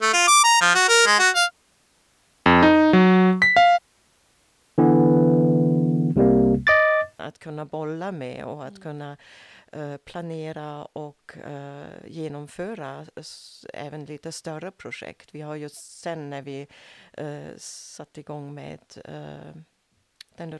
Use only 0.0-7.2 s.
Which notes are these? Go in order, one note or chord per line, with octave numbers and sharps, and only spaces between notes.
A3
F4
D6
A#5
F3
F#4
A#4
G#3
F#4
F5
F2
D#4
F#3
B6
F5
D3 E3 B3
C2 C3 G3 A#3
D#5 D6 A6